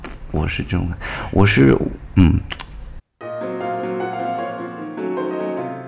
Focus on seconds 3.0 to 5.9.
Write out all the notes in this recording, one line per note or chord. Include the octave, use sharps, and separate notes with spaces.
A#2 D#5
F#3 C4
A#2 F5
F#3 C4
A#2 F#5
F5
F3 C4
F5
A#2 C#5
F3 C4
D#3
F#3 A3 C#4
D#3 C5
D#5
F#3 A3 C#4
C3 F4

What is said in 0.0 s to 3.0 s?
我是这种感，我是嗯，